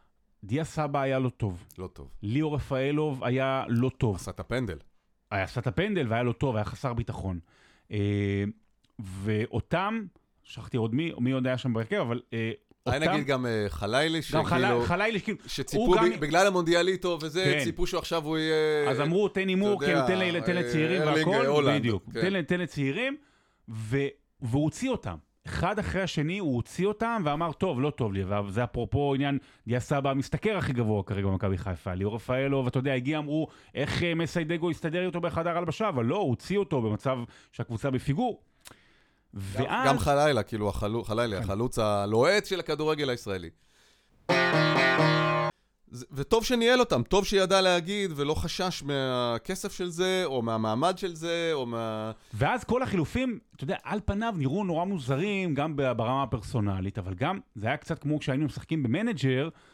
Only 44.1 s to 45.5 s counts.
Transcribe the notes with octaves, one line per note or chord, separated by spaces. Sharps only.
C3 F3
A#2 D#3
C3 F3
A#2 D#3